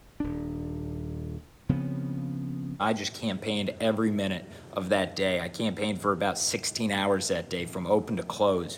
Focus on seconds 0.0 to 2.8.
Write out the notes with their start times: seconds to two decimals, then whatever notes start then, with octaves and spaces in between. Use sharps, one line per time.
0.20 D#1 D4
1.69 C#3 F3 B3 C4